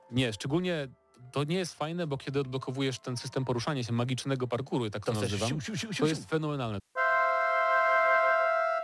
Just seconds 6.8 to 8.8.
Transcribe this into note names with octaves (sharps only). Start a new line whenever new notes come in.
C5 E5 F5